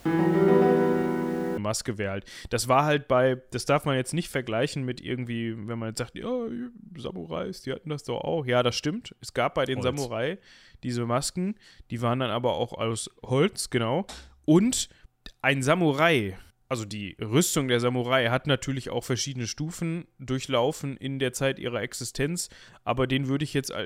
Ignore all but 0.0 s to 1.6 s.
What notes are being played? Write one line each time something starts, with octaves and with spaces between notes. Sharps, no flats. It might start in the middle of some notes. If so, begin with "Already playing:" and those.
E3
F#3
G3
B3
B3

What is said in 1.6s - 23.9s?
Maske wäre halt. Das war halt bei. Das darf man jetzt nicht vergleichen mit irgendwie, wenn man jetzt sagt, ja, Samurais, die hatten das doch auch. Ja, das stimmt. Es gab bei den Holz. Samurai diese Masken, die waren dann aber auch aus Holz, genau. Und ein Samurai, also die Rüstung der Samurai, hat natürlich auch verschiedene Stufen durchlaufen in der Zeit ihrer Existenz, aber den würde ich jetzt